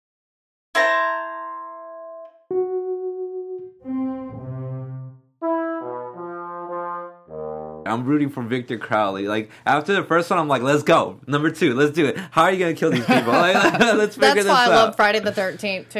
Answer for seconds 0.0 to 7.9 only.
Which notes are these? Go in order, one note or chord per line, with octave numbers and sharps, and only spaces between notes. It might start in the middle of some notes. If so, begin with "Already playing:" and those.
E4 C5 A5 A#5
F#4
C4
C3
E4
B2
F3
F3
D#2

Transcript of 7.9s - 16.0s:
I'm rooting for Victor Crowley. Like after the first one, I'm like, let's go. Number two, let's do it. How are you gonna kill these people? Like, let's figure That's this why I love Friday the Thirteenth too.